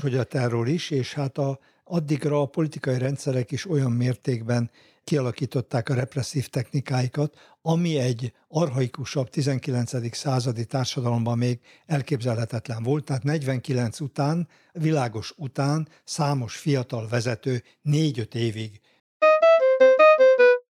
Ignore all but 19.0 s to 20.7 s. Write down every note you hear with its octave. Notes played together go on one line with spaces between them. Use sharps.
D#5
E5
C5
C5
D#5
C5
B4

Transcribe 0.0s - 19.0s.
hogy a terror is, és hát a, addigra a politikai rendszerek is olyan mértékben kialakították a represszív technikáikat, ami egy arhaikusabb 19. századi társadalomban még elképzelhetetlen volt. Tehát 49 után, világos után számos fiatal vezető négy-öt évig